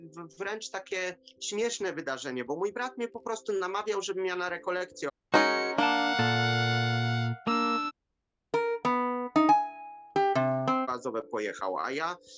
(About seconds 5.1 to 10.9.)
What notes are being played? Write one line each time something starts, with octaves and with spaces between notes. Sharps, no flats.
G#3 C#4 D#4 F#4 G#4 A#4 C#7
A#3 D4 F5 F#5 A5
A#2 A4
A#3 D4 E6
A#4
B3
D#4
G#5
G4
C3
C4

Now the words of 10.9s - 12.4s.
oazowe pojechał, a ja